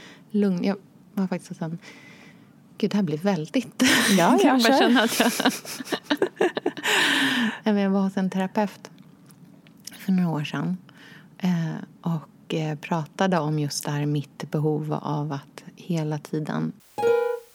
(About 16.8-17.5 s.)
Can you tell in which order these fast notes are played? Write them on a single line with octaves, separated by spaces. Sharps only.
G#5 A#4 B4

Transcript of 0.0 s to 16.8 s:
lugn. Jag var faktiskt hos en... Gud, det här blir väldigt... Ja, jag bara känna att jag... Jag var hos en terapeut för några år sedan eh, och eh, pratade om just det här mitt behov av att hela tiden